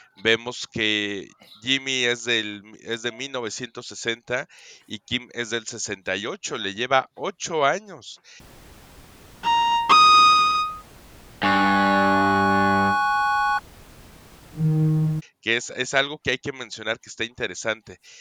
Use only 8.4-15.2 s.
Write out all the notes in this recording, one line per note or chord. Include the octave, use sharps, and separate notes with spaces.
A#5
D#6
G2 G#5 C#6 F#6
D#3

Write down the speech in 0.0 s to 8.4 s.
vemos que Jimmy es, del, es de 1960 y Kim es del 68, le lleva ocho años,